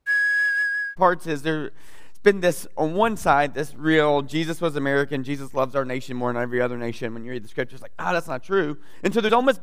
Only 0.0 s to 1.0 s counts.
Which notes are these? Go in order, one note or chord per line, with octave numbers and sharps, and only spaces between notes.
G#6